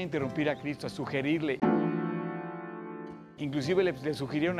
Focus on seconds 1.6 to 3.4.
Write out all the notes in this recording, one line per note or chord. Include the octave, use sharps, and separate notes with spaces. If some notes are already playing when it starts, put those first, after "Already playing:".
E3 F3 A3 D4 F#4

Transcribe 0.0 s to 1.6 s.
interrumpir a Cristo, a sugerirle,